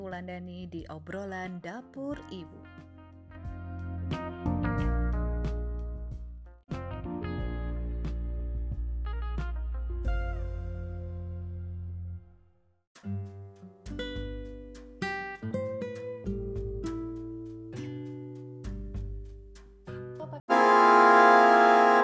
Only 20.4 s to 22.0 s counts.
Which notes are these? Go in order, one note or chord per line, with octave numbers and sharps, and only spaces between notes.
A#3 C4 E4 F4 G#4 F6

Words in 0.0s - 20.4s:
Wulandani di obrolan Dapur Ibu. Apa